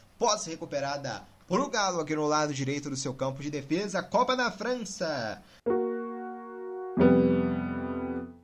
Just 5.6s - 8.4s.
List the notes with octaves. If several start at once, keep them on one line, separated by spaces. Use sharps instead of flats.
A#3 F#4
F2 C3 G3 B3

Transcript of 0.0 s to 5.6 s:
Pode ser recuperada pro Galo aqui no lado direito do seu campo de defesa. Copa da França.